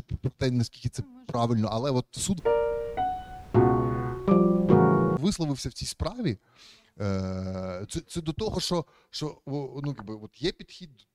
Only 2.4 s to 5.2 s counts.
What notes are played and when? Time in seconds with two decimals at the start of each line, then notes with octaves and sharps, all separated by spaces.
2.45 A#4 D5
2.97 F#5
3.54 C#2 B2 F#4
4.28 F3 G3 D6
4.69 A2 C#3 E3 F#4 A#4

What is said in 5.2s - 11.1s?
висловився в цій справі. Е, Це, це до того, що, що ну, якби, от є підхід,